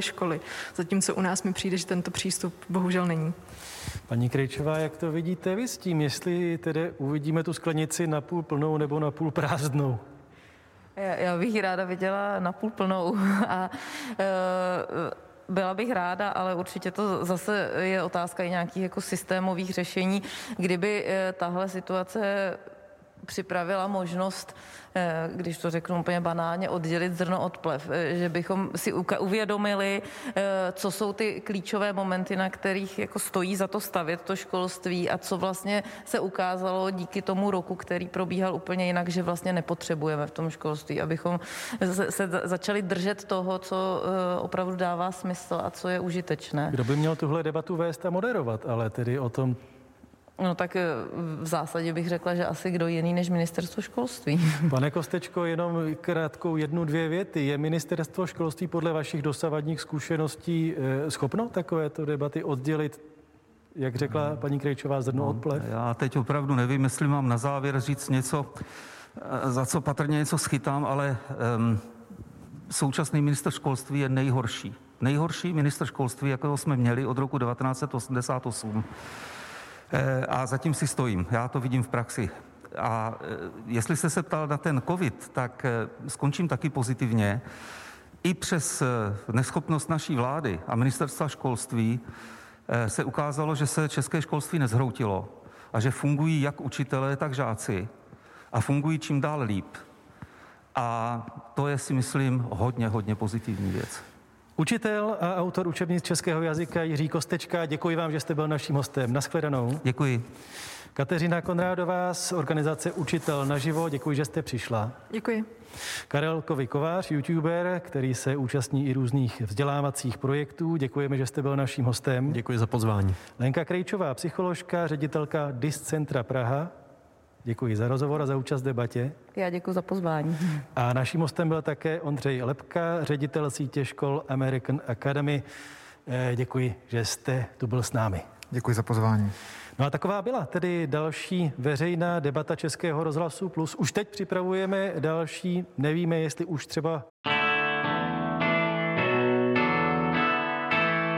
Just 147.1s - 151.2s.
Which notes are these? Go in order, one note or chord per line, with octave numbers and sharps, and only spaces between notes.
D3 A3 E4
E2 D3 A3
E3 A3 D4
B2 F#3 B3 F#4 A4
E2 D3 F#3 D4 A4
D3 B3 E4 A4
E3 A3 E4 A4